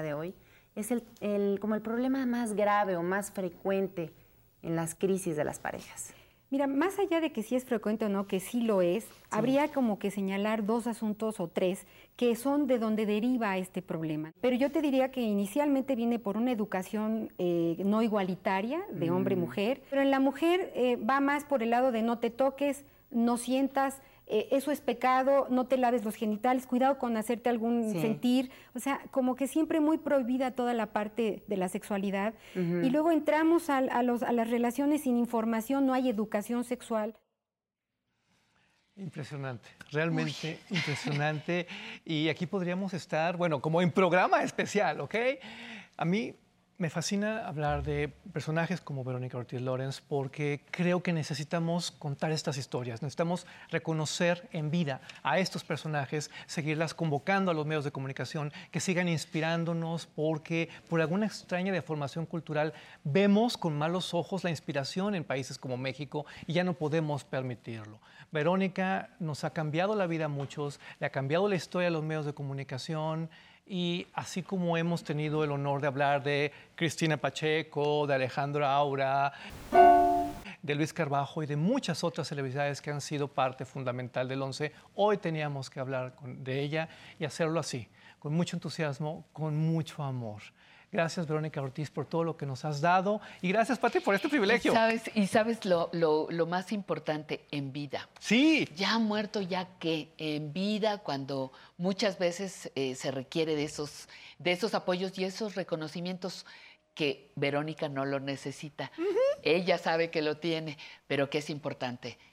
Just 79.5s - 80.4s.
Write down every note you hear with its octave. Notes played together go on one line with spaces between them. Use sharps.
D4 F#4 F5 A5